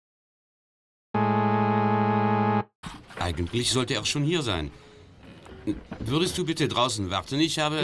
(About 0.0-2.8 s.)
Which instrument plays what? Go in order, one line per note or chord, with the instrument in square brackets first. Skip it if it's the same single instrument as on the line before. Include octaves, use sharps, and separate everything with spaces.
[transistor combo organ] A2 G#3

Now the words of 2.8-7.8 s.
Eigentlich sollte er schon hier sein. Würdest du bitte draußen warten? Ich habe...